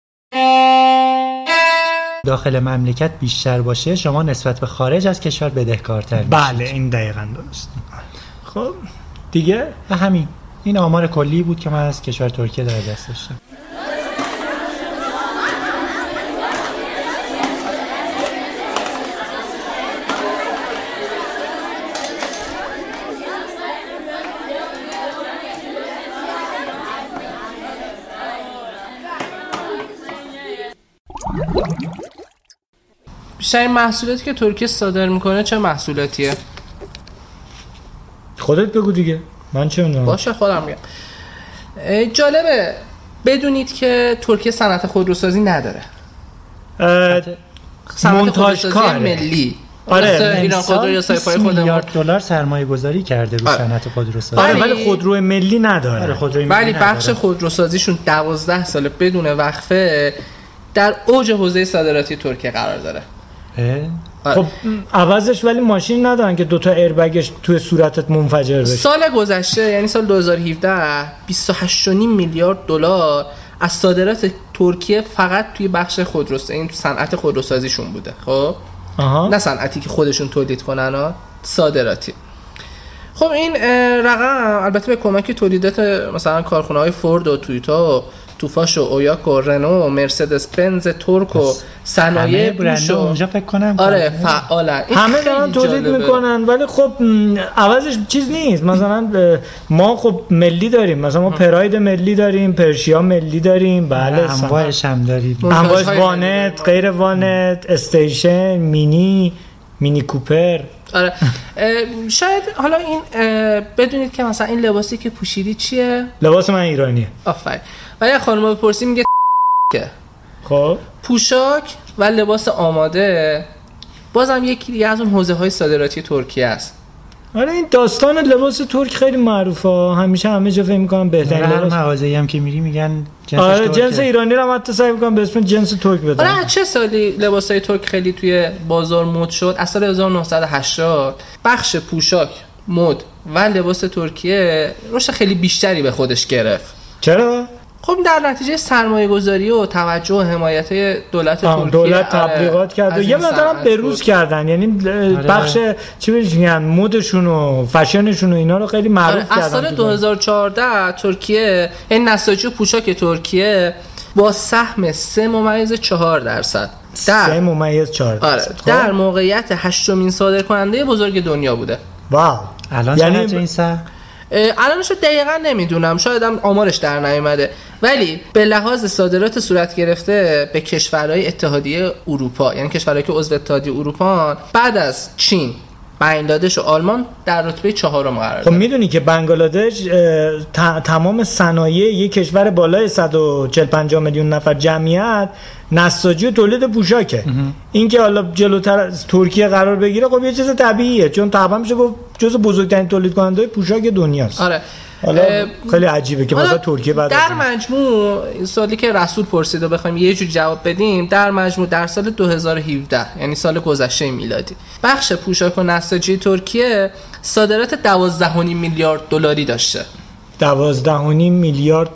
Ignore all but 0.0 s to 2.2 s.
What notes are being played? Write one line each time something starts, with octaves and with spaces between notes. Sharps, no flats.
C4
E4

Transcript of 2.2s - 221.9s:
داخل مملکت بیشتر باشه شما نسبت به خارج از کشور بدهکارتر میشید. بله این دقیقا درست. خب دیگه؟ و همین. این آمار کلی بود که من از کشور ترکیه در دست داشتم. بیشترین محصولاتی که ترکیه صادر می‌کنه چه محصولاتیه؟ خودت بگو دیگه. من چه می‌دونم؟ باشه خودم میگم. جالبه بدونید که ترکیه صنعت خودروسازی نداره. مونتاژ خودروسازی کاره. ملی. آره، ایران امسال خودرو یا 20 سایپای خودمون. میلیارد دلار سرمایه گذاری کرده رو آره. صنعت خودروسازی. آره ولی- ولی خودرو ملی نداره. آره خودروی ولی ملی بخش نداره. خودروسازیشون دوازده ساله بدون وقفه در اوج حوزه صادراتی ترکیه قرار داره. خب عوضش ولی ماشین ندارن که دوتا ایربگش توی صورتت منفجر بشه. سال گذشته یعنی سال 2017 28.5 میلیارد دلار از صادرات ترکیه فقط توی بخش خودروسازی این تو صنعت خودروسازیشون بوده خب؟ آها. نه صنعتی که خودشون تولید کنن ها صادراتی. خب این رقم البته به کمک تولیدات مثلا کارخونه های فورد و تویوتا و توفاش و اویاک و رنو و مرسدس بنز ترک و صنایع برند و اونجا فکر کنم آره فعالن این همه دارن تولید. می‌کنن ولی خب عوضش چیز نیست. مثلا ما خب ملی داریم. مثلا ما پراید ملی داریم پرشیا ملی داریم. بله انواعش هم داریم. انواعش وانت. غیر وانت استیشن مینی مینی کوپر. آره. شاید حالا این بدونید که مثلا این لباسی که پوشیدی چیه؟ لباس من ایرانیه. آفرین. ولی اگه خانم بپرسی میگه که. خب. پوشاک و لباس آماده. بازم یکی دیگه از اون حوزه های صادراتی ترکیه است. آره این داستان لباس ترک خیلی معروفه. همیشه همه جا فکر می‌کنم بهترین هر لباس. مغازه‌ای هم که میری میگن جنسش آره ترکه. جنس ایرانی رو حتی سعی می‌کنم به اسم جنس ترک آره بدم از چه سالی لباس های ترک خیلی توی بازار مد شد؟ از سال 1980 بخش پوشاک مد و لباس ترکیه رشد خیلی بیشتری به خودش گرفت. چرا؟ خب در نتیجه سرمایه گذاری و توجه و حمایت دولت ترکیه دولت آره، تبلیغات کرد. و یه مقدار بروز بود. کردن. یعنی بخش چی میگن مدشون و فشنشون و اینا رو خیلی معروف آره، کردن از سال تو 2014 ترکیه این نساجی و پوشاک ترکیه با سهم 3 ممیز 4 درصد. سه در ممیز چهار آره درصد. خب؟ در موقعیت هشتمین صادر کننده بزرگ دنیا بوده. واو. الان یعنی این سهم؟ الانش رو دقیقا نمی‌دونم. شاید هم آمارش در نیومده. ولی به لحاظ صادرات صورت گرفته به کشورهای اتحادیه اروپا یعنی کشورهایی که عضو اتحادیه اروپا بعد از چین بنگلادش و آلمان در رتبه چهارم قرار خب می‌دونی که بنگلادش تمام صنایع یک کشور بالای 140 50 میلیون نفر جمعیت نساجی و تولید پوشاکه. این که حالا جلوتر از ترکیه قرار بگیره خب یه چیز طبیعیه چون طبعا میشه گفت جز بزرگترین تولید کننده پوشاک دنیاست. آره. حالا خیلی عجیبه که مثلا ترکیه بعد در مجموع این سوالی که رسول پرسید و بخوایم یه جور جواب بدیم در مجموع در سال 2017 یعنی سال گذشته میلادی بخش پوشاک و نساجی ترکیه صادرات 12.5 میلیارد دلاری داشته. دوازده و نیم میلیارد